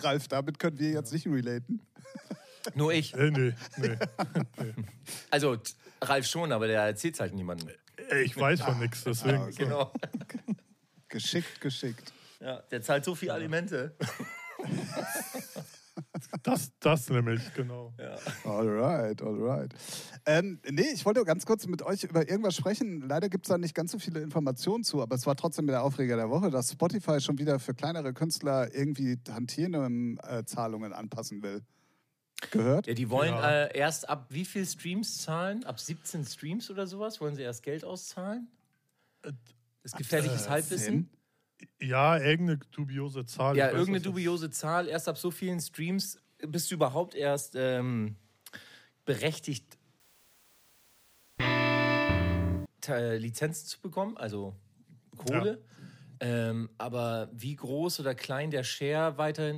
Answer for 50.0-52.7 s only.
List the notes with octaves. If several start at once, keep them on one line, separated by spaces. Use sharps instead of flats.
B2 D4 E4
F2 G#2 C3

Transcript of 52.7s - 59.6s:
Lizenzen zu bekommen, also Kohle. Ähm, aber wie groß oder klein der Share weiterhin